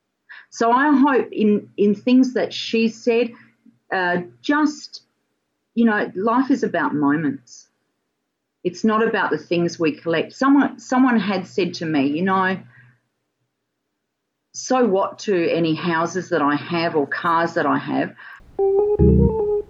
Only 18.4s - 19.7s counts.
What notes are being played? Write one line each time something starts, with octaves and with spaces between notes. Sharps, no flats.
G4
G#4
D2 C3 E3 G3 G#4
A4
A#4
A4
G#4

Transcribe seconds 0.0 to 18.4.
So I hope in in things that she said, uh, just you know, life is about moments. It's not about the things we collect. Someone someone had said to me, you know, so what to any houses that I have or cars that I have?